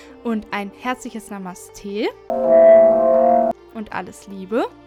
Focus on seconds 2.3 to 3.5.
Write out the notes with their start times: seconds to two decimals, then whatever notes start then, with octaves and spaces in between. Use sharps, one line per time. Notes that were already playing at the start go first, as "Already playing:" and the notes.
Already playing: C3 A#3
2.43 E3 A3
2.68 G2
2.91 F3 A3
3.13 A#2 A#3
3.29 A3